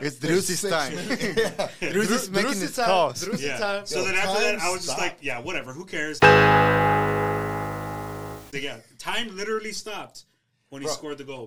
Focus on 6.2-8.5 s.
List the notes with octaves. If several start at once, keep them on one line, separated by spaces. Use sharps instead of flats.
G#1 G#4 B4 G#5 G6 E7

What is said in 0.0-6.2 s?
It's Driussi's time. minutes. Driussi's making Driussi his time, calls. Driussi yeah. time. So Yo, then after that, I was just stopped. like, yeah, whatever. Who cares?